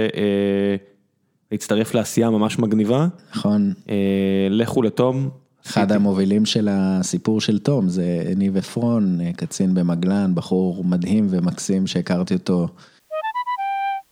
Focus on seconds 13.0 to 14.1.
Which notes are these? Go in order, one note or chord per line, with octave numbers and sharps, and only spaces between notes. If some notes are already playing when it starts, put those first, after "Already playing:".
D#5
A5
B5
B5
G5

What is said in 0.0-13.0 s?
אה, להצטרף לעשייה ממש מגניבה, נכון. אה, לכו לתום. אחד המובילים של הסיפור של תום זה ניב עפרון, קצין במגלן, בחור מדהים ומקסים שהכרתי אותו